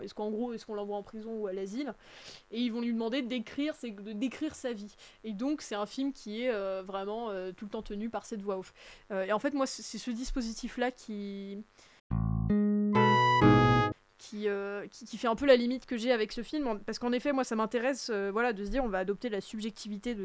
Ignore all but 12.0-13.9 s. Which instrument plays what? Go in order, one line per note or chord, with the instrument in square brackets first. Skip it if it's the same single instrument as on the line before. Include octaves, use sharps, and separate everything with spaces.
[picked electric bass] A1
G#3
[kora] B2 A4 [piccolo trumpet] B5
[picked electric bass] A1 B2 E3 [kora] G#2 [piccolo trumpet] G#4